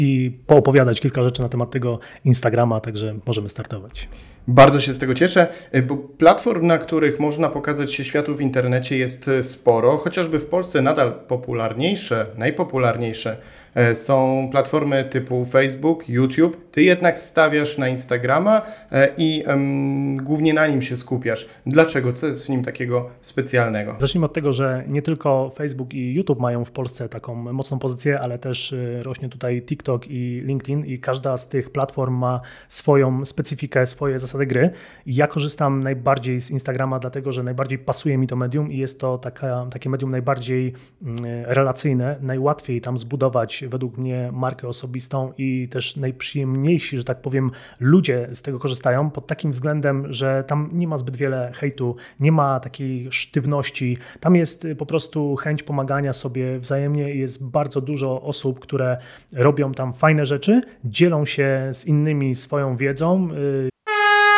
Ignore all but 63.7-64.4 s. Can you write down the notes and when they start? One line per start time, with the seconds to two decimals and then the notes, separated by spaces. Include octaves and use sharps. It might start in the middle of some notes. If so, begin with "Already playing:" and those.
63.89 G#4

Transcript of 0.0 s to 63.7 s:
i poopowiadać kilka rzeczy na temat tego Instagrama, także możemy startować. Bardzo się z tego cieszę, e, bo platform, na których można pokazać się światu w internecie jest sporo, chociażby w Polsce nadal popularniejsze, najpopularniejsze są platformy typu Facebook, YouTube. Ty jednak stawiasz na Instagrama e, i um, głównie na nim się skupiasz. Dlaczego? Co jest w nim takiego specjalnego? Zacznijmy od tego, że nie tylko Facebook i YouTube mają w Polsce taką mocną pozycję, ale też e, rośnie tutaj TikTok i LinkedIn i każda z tych platform ma swoją specyfikę, swoje zasady gry. Ja korzystam najbardziej z Instagrama, dlatego że najbardziej pasuje mi to medium i jest to taka, takie medium najbardziej mm, relacyjne, najłatwiej tam zbudować według mnie markę osobistą i też najprzyjemniejsi, że tak powiem, ludzie z tego korzystają pod takim względem, że tam nie ma zbyt wiele hejtu, nie ma takiej sztywności. Tam jest po prostu chęć pomagania sobie wzajemnie. Jest bardzo dużo osób, które robią tam fajne rzeczy, dzielą się z innymi swoją wiedzą,